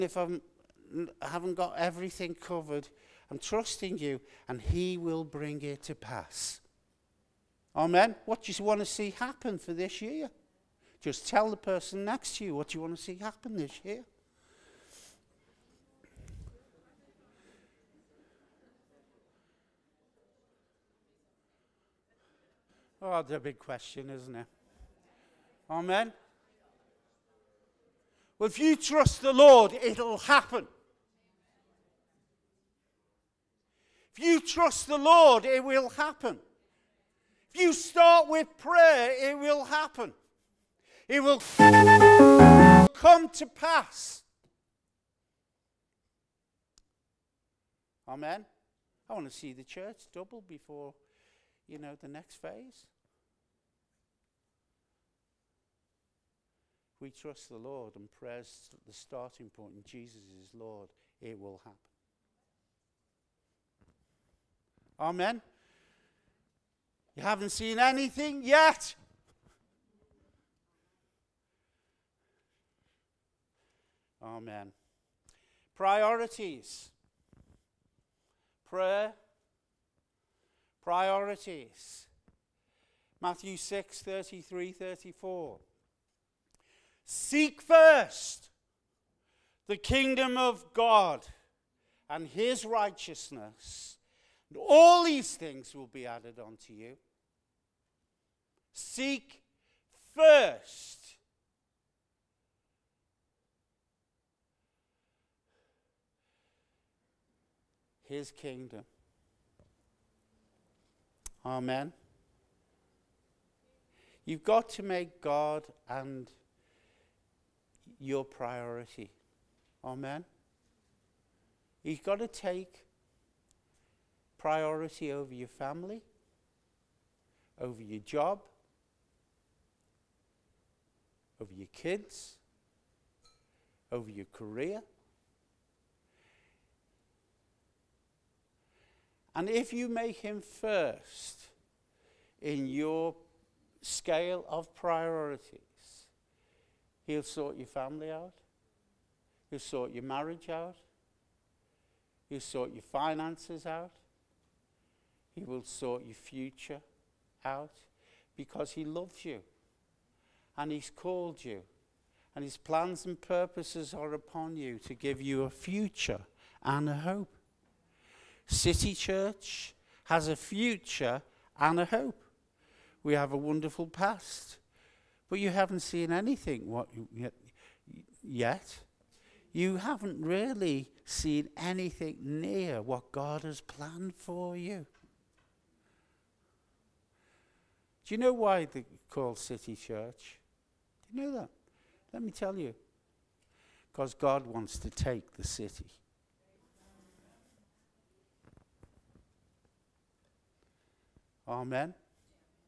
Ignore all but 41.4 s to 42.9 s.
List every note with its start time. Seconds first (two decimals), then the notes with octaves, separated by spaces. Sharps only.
41.59 G#2 A5
41.73 A5
41.79 G#4
41.86 A5
42.00 G#4 A5
42.19 C#4
42.39 E2 G#5
42.59 F#3 A5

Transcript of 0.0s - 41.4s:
if I'm, I haven't got everything covered, I'm trusting you, and He will bring it to pass. Amen. What do you want to see happen for this year? Just tell the person next to you what you want to see happen this year. Oh, the big question, isn't it? Amen. Well, if you trust the Lord, it'll happen. If you trust the Lord, it will happen. If you start with prayer, it will happen. it will